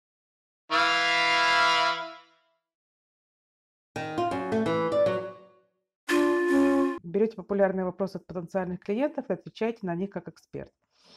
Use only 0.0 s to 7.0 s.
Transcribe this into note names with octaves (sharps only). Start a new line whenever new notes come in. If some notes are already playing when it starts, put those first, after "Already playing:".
E3 E4 F5
D#3
F4
F#2
A3
E3
D5
F#3
D4 F4
C#4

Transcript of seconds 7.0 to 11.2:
Берете популярные вопросы от потенциальных клиентов и отвечаете на них как эксперт.